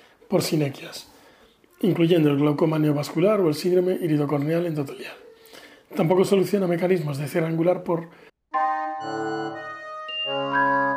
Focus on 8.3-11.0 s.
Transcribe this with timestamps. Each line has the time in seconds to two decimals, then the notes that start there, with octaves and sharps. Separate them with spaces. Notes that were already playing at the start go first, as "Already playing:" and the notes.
8.54 D#4 G5 C6 A6
9.00 A2 D3 F#6
9.54 D#5
10.08 F7
10.25 C#3 G#3 C#4
10.52 B5 G6 G#6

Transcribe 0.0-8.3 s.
por sinequias, incluyendo el glaucoma neovascular o el síndrome iridocorneal endotelial. Tampoco soluciona mecanismos de cierre angular por